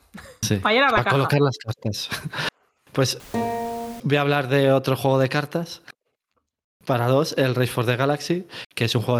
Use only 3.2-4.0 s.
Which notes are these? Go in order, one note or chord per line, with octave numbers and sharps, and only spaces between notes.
A#3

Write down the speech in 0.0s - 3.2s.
Sí, para llenar la para caja. colocar las cartas. Pues